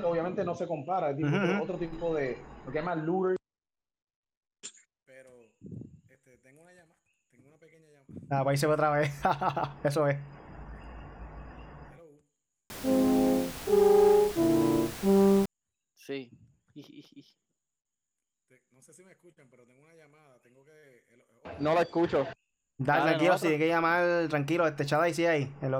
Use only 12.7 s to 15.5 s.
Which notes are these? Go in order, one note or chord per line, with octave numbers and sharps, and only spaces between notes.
G#2 F3 G#3 C4
G3 G4 G#4
A#2 D3 E4
G3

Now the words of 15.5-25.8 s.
Sí. no sé si me escuchan, pero tengo una llamada. Tengo que. No lo escucho. Dale, Dale, tranquilo, si tiene que llamar, tranquilo, este chat ahí sí ahí, en lo